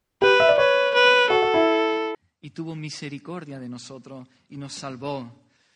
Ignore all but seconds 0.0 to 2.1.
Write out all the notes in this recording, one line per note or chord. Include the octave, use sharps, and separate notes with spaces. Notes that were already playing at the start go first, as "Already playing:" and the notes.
G4 B4
E5
D5
B4 C#5
B4
F#4 A4
F#4
E4